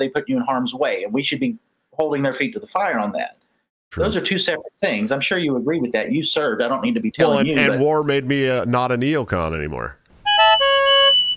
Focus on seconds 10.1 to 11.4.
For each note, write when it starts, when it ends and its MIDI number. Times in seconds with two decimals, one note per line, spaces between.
10.26 10.36 80
10.26 10.77 102
10.39 10.53 76
10.39 10.53 81
10.61 11.08 73
10.85 11.32 102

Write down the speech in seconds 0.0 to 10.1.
they put you in harm's way? And we should be holding their feet to the fire on that. True. Those are two separate things. I'm sure you agree with that. You served. I don't need to be telling Well, and, you. and but- war made me uh, not a neocon anymore.